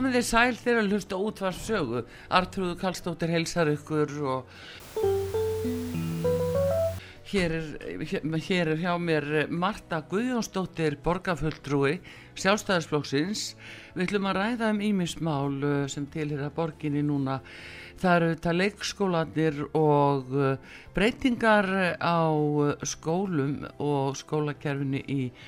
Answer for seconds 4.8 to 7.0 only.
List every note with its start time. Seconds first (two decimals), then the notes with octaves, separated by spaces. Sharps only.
4.96 A4
5.03 F#2 G4
5.34 F#2 A4
5.64 B3
5.94 E3
6.24 F#2 B4
6.40 B4
6.55 F#2 C#5
6.71 E5